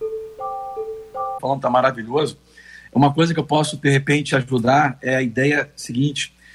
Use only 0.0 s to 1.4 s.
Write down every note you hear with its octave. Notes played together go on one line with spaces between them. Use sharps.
A4
C5 G5 D6
A4
C5 G5 D6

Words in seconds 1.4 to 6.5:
falando está maravilhoso. Uma coisa que eu posso, de repente, ajudar é a ideia seguinte: